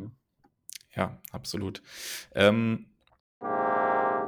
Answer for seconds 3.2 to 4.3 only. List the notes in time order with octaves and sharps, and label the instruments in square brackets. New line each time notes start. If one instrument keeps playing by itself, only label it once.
[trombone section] A#1 G#2 C3 A#3 G4